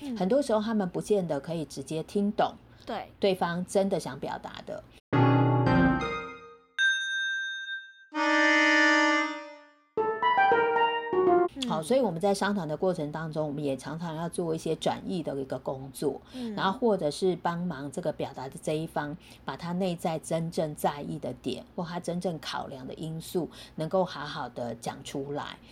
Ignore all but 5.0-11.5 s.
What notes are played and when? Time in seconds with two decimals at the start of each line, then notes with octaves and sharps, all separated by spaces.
5.13 B2 D#3 C#4 D4 G#4
5.66 G1 C2 F3 C4 G6
6.00 A#4 D#6 C7
6.79 G6
8.15 D4 D#4
9.97 A4
10.23 B5
10.38 G5
10.52 A#4
10.76 A#5
11.13 F#4
11.27 F4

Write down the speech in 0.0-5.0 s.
很多时候他们不见得可以直接听懂。对，对方真的想表达的，